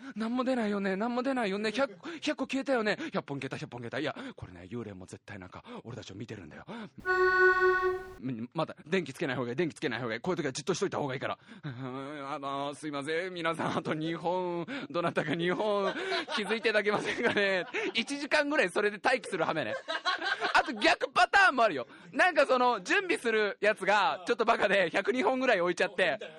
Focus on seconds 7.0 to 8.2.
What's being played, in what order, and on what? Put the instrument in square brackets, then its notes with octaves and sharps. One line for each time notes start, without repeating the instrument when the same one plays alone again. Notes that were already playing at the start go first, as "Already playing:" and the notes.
[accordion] F#4 [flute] F#6